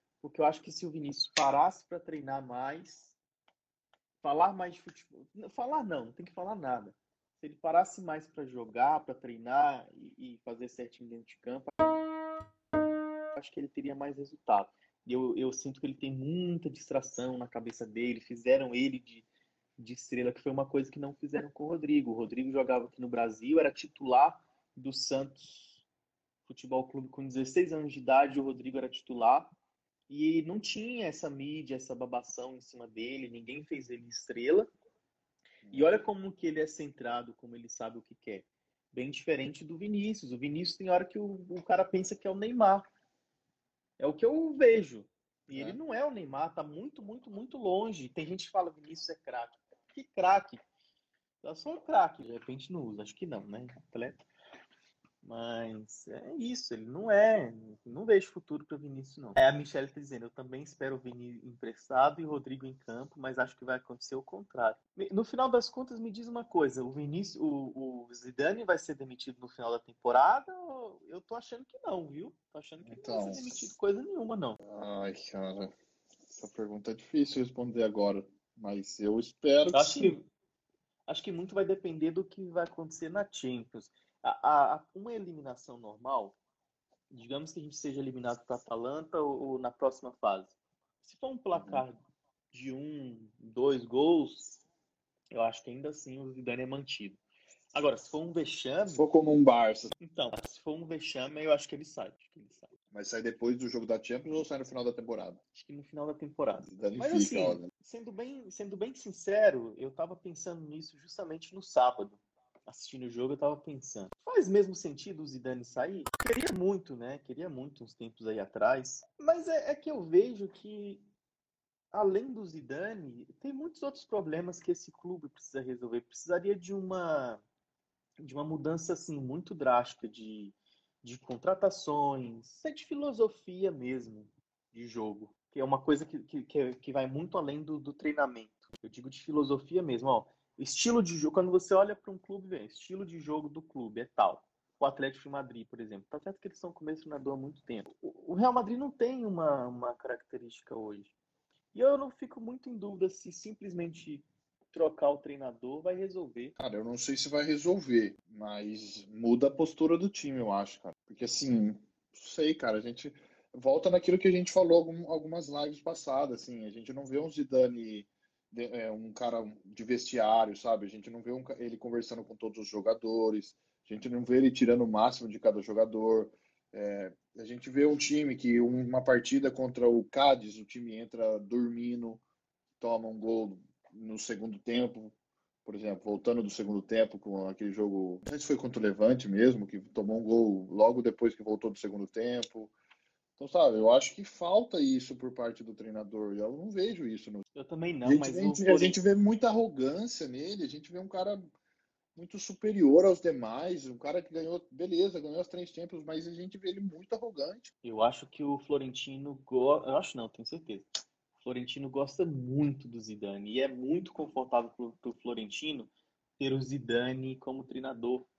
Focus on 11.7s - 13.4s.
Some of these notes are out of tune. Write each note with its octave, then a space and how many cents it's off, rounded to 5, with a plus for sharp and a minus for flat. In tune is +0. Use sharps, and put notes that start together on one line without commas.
D#4 +30
D#4 -20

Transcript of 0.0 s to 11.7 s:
porque eu acho que se o Vinícius parasse para treinar mais, falar mais de futebol, falar não, não tem que falar nada se ele parasse mais para jogar, para treinar e, e, fazer certinho dentro de campo,